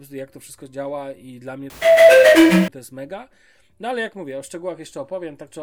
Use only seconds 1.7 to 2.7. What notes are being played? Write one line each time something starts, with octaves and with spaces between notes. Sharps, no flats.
E5
E5
C5
D#5
E4
F#3